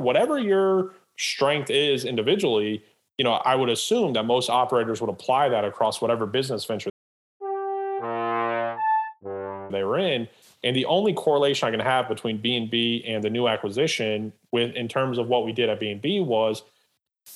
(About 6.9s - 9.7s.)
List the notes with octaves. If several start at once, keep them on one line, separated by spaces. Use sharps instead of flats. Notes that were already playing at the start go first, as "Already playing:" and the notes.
G4
A#2
A5
G2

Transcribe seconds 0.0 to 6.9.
Whatever your strength is individually, you know, I would assume that most operators would apply that across whatever business venture